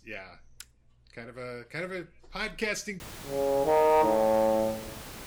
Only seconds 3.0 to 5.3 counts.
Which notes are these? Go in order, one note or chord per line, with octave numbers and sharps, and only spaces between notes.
C#3
D#3
A2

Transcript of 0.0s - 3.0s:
yeah, kind of a kind of a podcasting